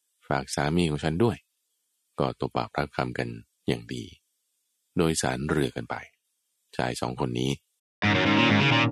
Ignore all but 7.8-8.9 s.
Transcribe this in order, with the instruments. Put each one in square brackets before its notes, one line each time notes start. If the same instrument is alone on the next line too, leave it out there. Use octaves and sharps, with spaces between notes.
[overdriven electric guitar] G#2 [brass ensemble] D#3 A#3 C#4 F#4
[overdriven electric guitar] F#2
G#2
A#2
G#2
C#3
A#2